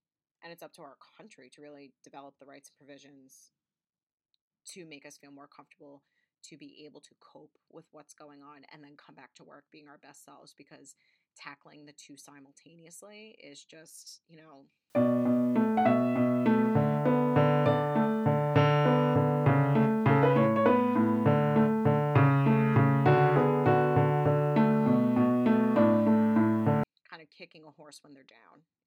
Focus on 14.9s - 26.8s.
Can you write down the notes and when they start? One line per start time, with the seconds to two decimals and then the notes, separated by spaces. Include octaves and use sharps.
14.95 B2 D5
15.25 B2
15.55 A3
15.77 F#5
15.85 B2 E5
16.16 B2
16.46 A3
16.75 D3
17.05 B3
17.36 D3
17.66 D3 D5
17.95 A3
18.26 D3
18.56 D3
18.85 B3
19.16 D3
19.46 C#3
19.75 A3
20.06 C#3 A4
20.23 B4
20.36 A2 C#5
20.56 C#5
20.66 B3 B4
20.96 A2
21.26 D3
21.56 A3
21.85 D3
22.15 C#3
22.46 A3
22.76 C#3
23.06 D3 F#4
23.36 B3 G#4
23.66 D3 F#4
23.96 D3
24.25 D3
24.56 A3
24.86 B2
25.16 B2
25.46 A3
25.76 A2 D4
26.06 A3
26.36 A2
26.66 D3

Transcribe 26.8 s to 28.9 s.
kind of kicking a horse when they're down